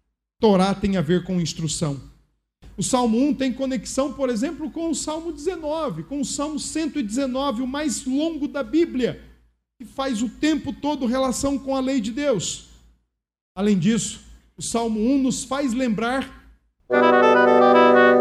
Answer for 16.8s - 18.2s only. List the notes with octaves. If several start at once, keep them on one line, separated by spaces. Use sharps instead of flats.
B2 G3 B3 D4
E4
F#4
A4
B4
A4
G4
E4
F#4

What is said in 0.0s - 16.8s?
Torá tem a ver com instrução. O Salmo 1 tem conexão, por exemplo, com o Salmo 19, com o Salmo 119, o mais longo da Bíblia, que faz o tempo todo relação com a lei de Deus. Além disso, o Salmo 1 nos faz lembrar